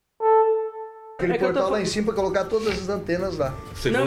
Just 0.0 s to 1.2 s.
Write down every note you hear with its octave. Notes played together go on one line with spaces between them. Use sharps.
A4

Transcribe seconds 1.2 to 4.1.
que eu tô portal lá em cima para colocar todas as antenas lá. Segundo